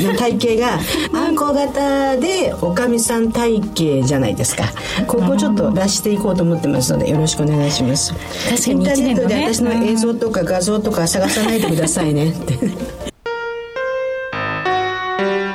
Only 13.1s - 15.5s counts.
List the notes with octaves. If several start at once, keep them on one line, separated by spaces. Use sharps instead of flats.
A#4
C5
G#1
F#4
G3